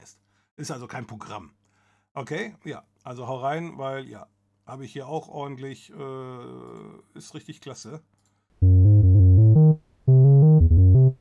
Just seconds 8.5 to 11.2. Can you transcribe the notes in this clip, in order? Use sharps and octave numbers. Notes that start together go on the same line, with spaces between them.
F#2
G#2
F#2
G#2
F#2
A2
D#3
C3
C#3
D#3
E2
E2
F#2
C3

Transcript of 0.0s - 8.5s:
ist. Ist also kein Programm. Okay, ja, also hau rein, weil ja, habe ich hier auch ordentlich, äh, ist richtig klasse.